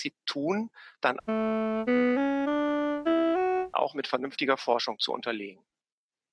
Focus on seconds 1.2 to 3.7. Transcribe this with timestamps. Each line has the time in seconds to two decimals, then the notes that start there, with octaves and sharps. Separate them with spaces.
1.28 A3
1.87 B3
2.17 C#4
2.47 D4
3.06 E4
3.35 F#4